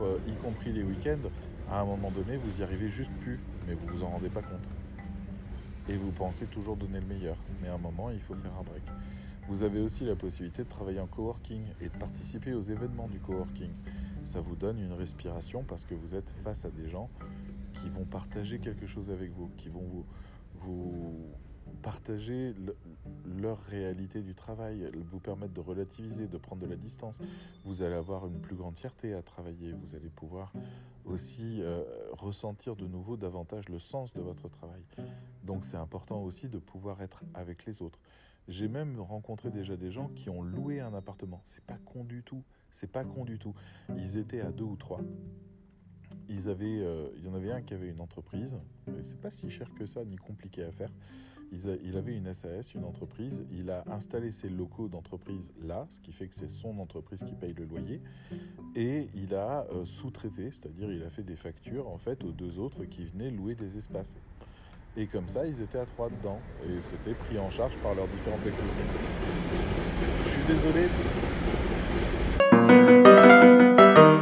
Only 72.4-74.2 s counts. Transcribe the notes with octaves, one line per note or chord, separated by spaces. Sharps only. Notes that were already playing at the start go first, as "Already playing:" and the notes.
Already playing: C#5
A#2
B3
B3
G3 D#5
E5
B3
F5
B3
B3
G3 E5
D#3 D#5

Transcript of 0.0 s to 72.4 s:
euh, y compris les week-ends. À un moment donné, vous y arrivez juste plus, mais vous vous en rendez pas compte. Et vous pensez toujours donner le meilleur. Mais à un moment, il faut faire un break. Vous avez aussi la possibilité de travailler en coworking et de participer aux événements du coworking. Ça vous donne une respiration parce que vous êtes face à des gens qui vont partager quelque chose avec vous, qui vont vous, vous partager le, leur réalité du travail, vous permettre de relativiser, de prendre de la distance. Vous allez avoir une plus grande fierté à travailler, vous allez pouvoir aussi euh, ressentir de nouveau davantage le sens de votre travail. Donc c'est important aussi de pouvoir être avec les autres. J'ai même rencontré déjà des gens qui ont loué un appartement. C'est pas con du tout. C'est pas con du tout. Ils étaient à deux ou trois ils avaient, euh, il y en avait un qui avait une entreprise, c'est pas si cher que ça ni compliqué à faire. Il, avait une SAS, une entreprise, il a installé ses locaux d'entreprise là, ce qui fait que c'est son entreprise qui paye le loyer, et il a euh, sous-traité, c'est-à-dire il a fait des factures en fait aux deux autres qui venaient louer des espaces. Et comme ça, ils étaient à trois dedans, et c'était pris en charge par leurs différentes activités. Je suis désolé,